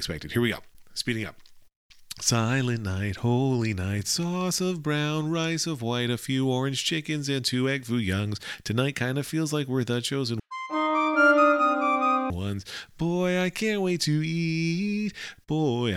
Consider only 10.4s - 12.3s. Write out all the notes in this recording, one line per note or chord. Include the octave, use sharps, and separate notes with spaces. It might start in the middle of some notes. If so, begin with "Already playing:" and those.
C6
D#4 C6
D6
D4 F6
D#6
C4 D#6
D6
D#6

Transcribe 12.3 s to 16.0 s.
ones. Boy, I can't wait to eat. Boy,